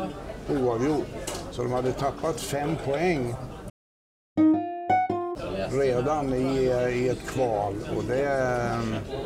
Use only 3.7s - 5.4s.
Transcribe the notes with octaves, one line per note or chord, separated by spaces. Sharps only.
D#4
F4
F#5
F4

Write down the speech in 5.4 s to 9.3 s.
redan i, i ett kval. Och det,